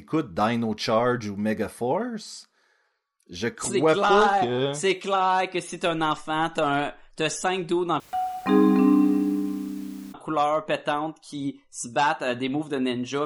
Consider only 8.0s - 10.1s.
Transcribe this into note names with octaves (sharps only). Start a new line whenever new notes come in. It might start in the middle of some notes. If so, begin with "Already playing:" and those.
F#5
G3 C4 D#4 G#4
C4 D4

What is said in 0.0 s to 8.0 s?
écoute Dino Charge ou Megaforce, je C'est crois pas que... c'est clair que si t'es un enfant, t'as un, t'as cinq dudes en